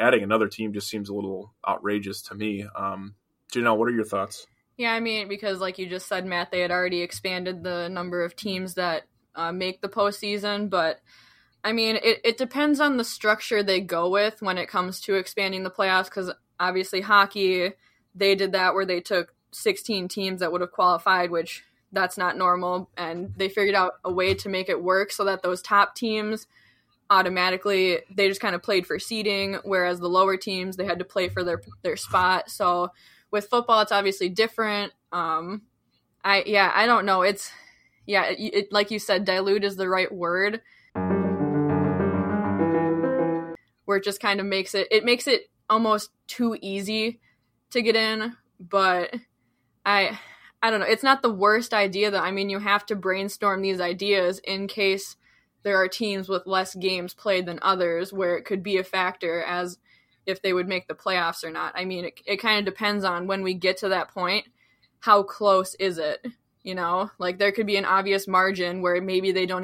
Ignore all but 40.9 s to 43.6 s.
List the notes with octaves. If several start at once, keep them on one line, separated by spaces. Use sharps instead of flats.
F#2
G3
G3
D3
D3
F#2
F#2
G3
G2
G#3
G2
E3
E3
E3
C4
E3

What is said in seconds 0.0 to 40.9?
adding another team just seems a little outrageous to me. Um, Jenelle, what are your thoughts? Yeah, I mean, because like you just said, Matt, they had already expanded the number of teams that uh, make the postseason. But I mean, it, it depends on the structure they go with when it comes to expanding the playoffs. Because obviously, hockey, they did that where they took 16 teams that would have qualified, which that's not normal. And they figured out a way to make it work so that those top teams automatically they just kind of played for seeding whereas the lower teams they had to play for their their spot. So with football it's obviously different. Um i yeah i don't know. It's yeah it, it, like you said dilute is the right word